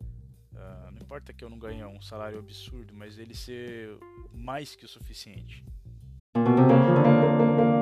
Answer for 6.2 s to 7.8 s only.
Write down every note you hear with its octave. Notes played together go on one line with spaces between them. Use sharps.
A#2
B2
C3
C#3 A#3
F3
D3
A#3
A#3
A#3
A#3